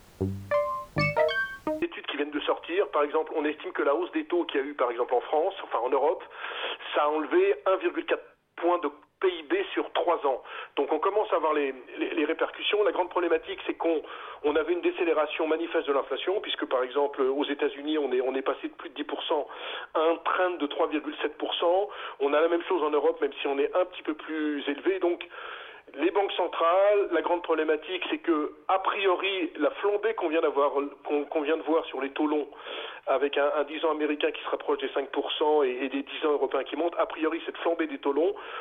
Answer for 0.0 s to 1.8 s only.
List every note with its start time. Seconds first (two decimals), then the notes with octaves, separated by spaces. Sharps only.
0.21 G2
0.51 D5 C6
0.96 G#1 D5 C#7 E7
1.17 A#4 D#5 E5
1.29 C#6 G6
1.67 D#4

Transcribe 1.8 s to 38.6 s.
études qui viennent de sortir. Par exemple, on estime que la hausse des taux qu'il y a eu, par exemple, en France, enfin en Europe, ça a enlevé 1,4 point de PIB sur trois ans. Donc on commence à voir les, les, répercussions. La grande problématique, c'est qu'on on avait une décélération manifeste de l'inflation, puisque par exemple aux États-Unis, on est, on est passé de plus de 10% à un train de 3,7%. On a la même chose en Europe, même si on est un petit peu plus élevé. Donc les banques centrales, la grande problématique, c'est que, a priori, la flambée qu'on vient d'avoir, qu'on vient de voir sur les taux longs, avec un, un 10 ans américain qui se rapproche des 5% et, des 10 ans européens qui montent, a priori, cette flambée des taux longs